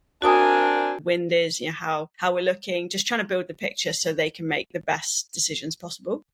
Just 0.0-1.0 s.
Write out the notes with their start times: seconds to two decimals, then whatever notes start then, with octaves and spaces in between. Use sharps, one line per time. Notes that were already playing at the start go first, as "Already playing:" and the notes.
0.22 C4 D4 F#4 A#4 G#5 A5 D#6